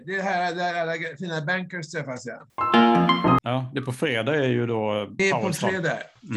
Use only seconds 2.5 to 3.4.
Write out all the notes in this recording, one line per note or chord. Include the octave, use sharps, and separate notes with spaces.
C6 E6
A#3 F4 G#5
F2
C6
A#1 C3 D#6